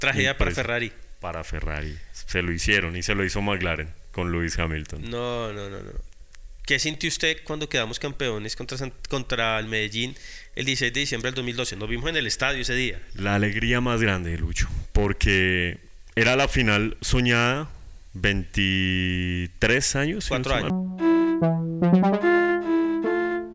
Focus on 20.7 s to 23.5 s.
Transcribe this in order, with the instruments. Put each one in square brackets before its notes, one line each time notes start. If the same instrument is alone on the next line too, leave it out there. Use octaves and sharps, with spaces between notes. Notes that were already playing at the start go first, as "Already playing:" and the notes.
Already playing: [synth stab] F#3
[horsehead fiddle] E4
[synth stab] E3
F3
F#3
G3
G#3
[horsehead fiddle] F4
E4
[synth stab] A3 [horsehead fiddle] F4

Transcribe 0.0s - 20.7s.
Tragedia para Impres- Ferrari. Para Ferrari. Se lo hicieron y se lo hizo McLaren con Lewis Hamilton. No, no, no, no. ¿Qué sintió usted cuando quedamos campeones contra, San- contra el Medellín el 16 de diciembre del 2012? Nos vimos en el estadio ese día. La alegría más grande, Lucho, porque era la final soñada, 23 años, si no Cuatro años.